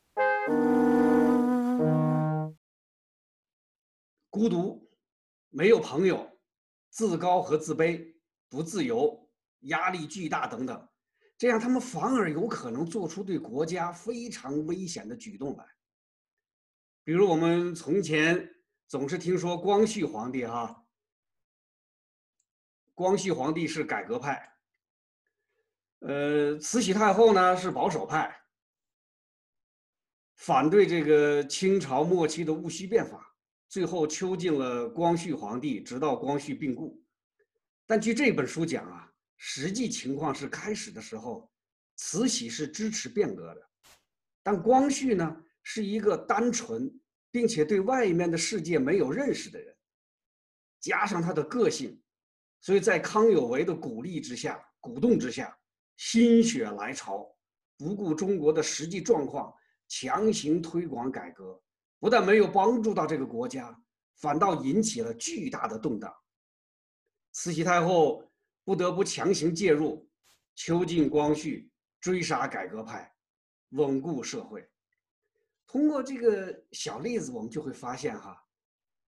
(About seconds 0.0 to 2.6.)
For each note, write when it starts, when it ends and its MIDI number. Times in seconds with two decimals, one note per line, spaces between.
0.17 0.46 68
0.17 0.46 72
0.47 1.58 51
0.47 2.19 59
0.47 1.58 62
1.79 2.44 51